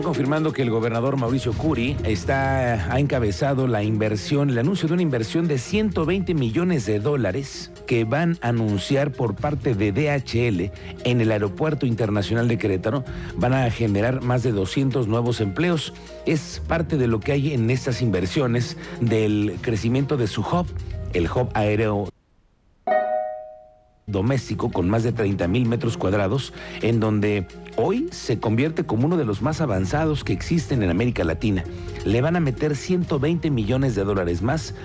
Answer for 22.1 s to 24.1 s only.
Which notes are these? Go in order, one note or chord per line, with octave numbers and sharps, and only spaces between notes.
D#5 F#5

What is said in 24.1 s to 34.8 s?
doméstico con más de 30 mil metros cuadrados, en donde hoy se convierte como uno de los más avanzados que existen en América Latina. Le van a meter 120 millones de dólares más